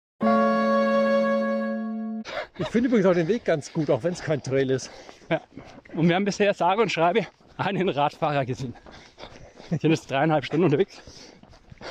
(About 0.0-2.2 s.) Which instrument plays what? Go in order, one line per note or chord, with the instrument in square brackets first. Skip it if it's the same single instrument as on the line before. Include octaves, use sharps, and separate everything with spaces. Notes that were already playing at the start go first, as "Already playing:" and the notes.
[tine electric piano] A3 F5 [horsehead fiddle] C#5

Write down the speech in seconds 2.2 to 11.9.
Ich finde übrigens auch den Weg ganz gut, auch wenn es kein Trail ist. Ja. Und wir haben bisher sage und schreibe einen Radfahrer gesehen. Wir sind jetzt dreieinhalb Stunden unterwegs.